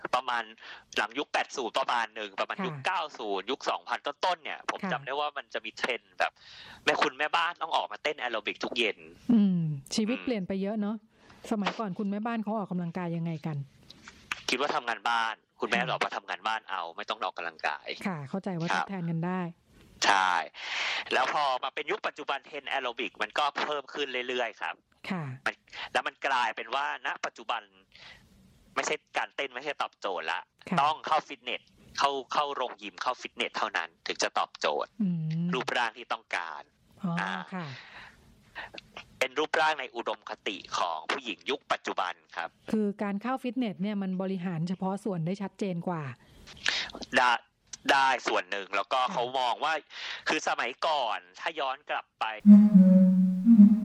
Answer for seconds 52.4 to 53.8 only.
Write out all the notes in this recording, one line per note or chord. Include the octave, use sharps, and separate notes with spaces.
G#3
F#3
A#3
G#3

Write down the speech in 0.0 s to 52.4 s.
ประมาณ หลังยุค 80 ประมาณหนึ่งประมาณยุคค่ะ90 ยุค 2000 ต้นๆเนี่ย ผมค่ะจำได้ว่ามันจะมีเทรนด์แบบ แม่คุณแม่บ้านต้องออกมาเต้นแอโรบิกทุกเย็นอืมชีวิตอืมเปลี่ยนไปเยอะเนาะสมัยก่อนคุณแม่บ้านเขาออกกำลังกายยังไงกันคิดว่าทำงานบ้าน คุณแม่ค่ะหรอกมาทำงานบ้านเอา ไม่ต้องออกกำลังกาย ค่ะ เข้าใจว่าคทรัดบแทนกันได้ใช่แล้วพอมาเป็นยุคปัจจุบันเทรนด์แอโรบิกมันก็เพิ่มขึ้นเรื่อยๆครับค่ะแล้วมันกลายเป็นว่าณ ปัจจุบันไม่ใช่การเต้นไม่ใช่ตอบโจทย์ละค่ะต้องเข้าฟิตเนสเข้าเข้าโรงยิมเข้าฟิตเนสเท่านั้น ถึงจะตอบโจทย์อืมรูปร่างที่ต้องการอ๋ออ่าค่ะเป็นรูปร่างในอุดมคติของผู้หญิงยุคปัจจุบันครับ คือการเข้าฟิตเนสเนี่ยมันบริหารเฉพาะส่วนได้ชัดเจนกว่าได้ได้ส่วนหนึ่งแล้วก็ค่ะเขามองว่าคือสมัยก่อนถ้าย้อนกลับไป